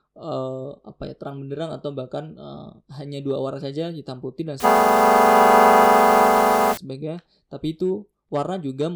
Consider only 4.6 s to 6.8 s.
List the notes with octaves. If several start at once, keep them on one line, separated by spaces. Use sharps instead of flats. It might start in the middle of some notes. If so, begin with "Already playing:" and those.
G3 A3 B3 G#4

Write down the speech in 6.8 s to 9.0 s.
sebagainya tapi itu warna juga